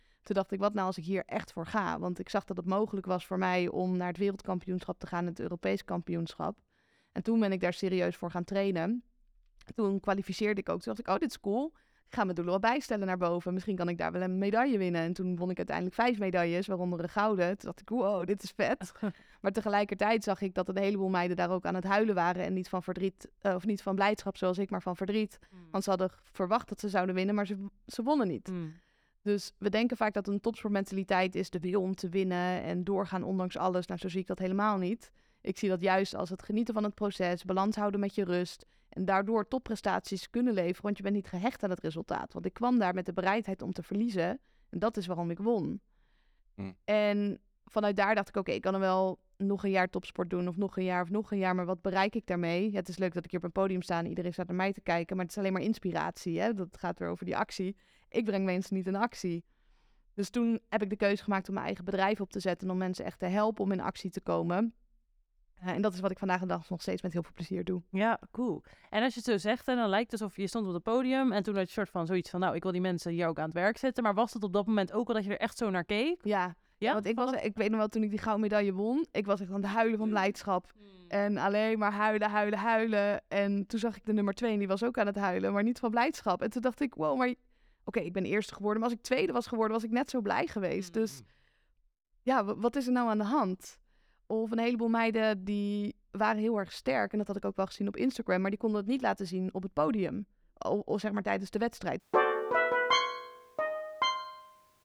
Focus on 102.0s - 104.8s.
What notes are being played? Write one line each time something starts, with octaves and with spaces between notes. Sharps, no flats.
F#4 A4 C5 D5
B4 E5
B4
C6 C#6
D#5
C6